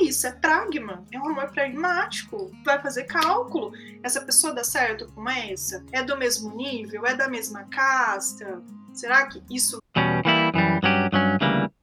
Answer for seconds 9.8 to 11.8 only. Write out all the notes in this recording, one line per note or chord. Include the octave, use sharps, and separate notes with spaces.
E2 B2 G3 C#4
E3 G3 A#3 E4
F#2 E3 G3
G2 F#3 C#4 G4
G2 F#3 C#4
D2 C#3 E3 G3 A#3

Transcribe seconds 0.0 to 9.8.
isso? É pragma. É um amor pragmático. Vai fazer cálculo. Essa pessoa dá certo com essa? É do mesmo nível? É da mesma casta? Será que isso